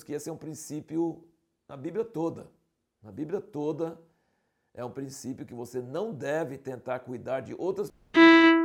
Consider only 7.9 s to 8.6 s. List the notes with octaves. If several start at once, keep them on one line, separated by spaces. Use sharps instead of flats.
E4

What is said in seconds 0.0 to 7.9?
que esse é um princípio na Bíblia toda. Na Bíblia toda é um princípio que você não deve tentar cuidar de outras